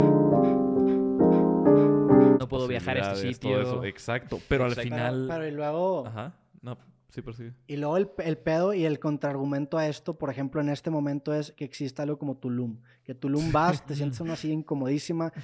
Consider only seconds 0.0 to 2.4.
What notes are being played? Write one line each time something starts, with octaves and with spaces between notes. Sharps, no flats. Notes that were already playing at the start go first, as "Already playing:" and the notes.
Already playing: D3 F3 G#3 D#4
G3 C4 F4 G#4 D5
G3 C4 G4
F3 G#3 C4 D#4 A#4
D3 G#3 D4 G#4 D5
C3 G3 D4 G#4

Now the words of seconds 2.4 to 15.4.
No puedo viajar a este posibilidades, todo sitio. eso. Exacto. Pero al final... Pero, pero y luego, Ajá. No, sí, pero sí. y luego el, el pedo y el contraargumento a esto, por ejemplo, en este momento es que existe algo como Tulum. Que Tulum vas, te sientes una así incomodísima,